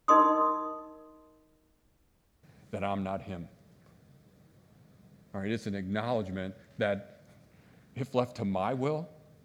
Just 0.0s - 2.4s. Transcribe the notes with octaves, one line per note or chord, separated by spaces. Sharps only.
D#4 A#4 D#5 C6 D#6